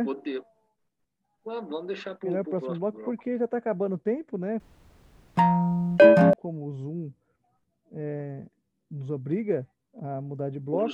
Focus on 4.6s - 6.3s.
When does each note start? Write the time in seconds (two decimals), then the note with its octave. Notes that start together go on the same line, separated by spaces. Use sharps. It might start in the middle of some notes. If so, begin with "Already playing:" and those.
5.37 F3 A#5
6.00 A3 E4 G#4 D5
6.17 F3 G#3 C#4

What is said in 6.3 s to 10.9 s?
Como o Zoom é, nos obriga a mudar de bloco.